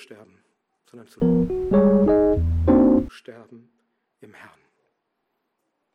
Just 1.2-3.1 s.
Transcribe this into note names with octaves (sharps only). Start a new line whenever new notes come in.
F3 B3 A#4
F#4
G3 G#3 G#4 C#5
D#4 G#4 D#5
E2
A#3 C4 D4 D#4 F#4 C5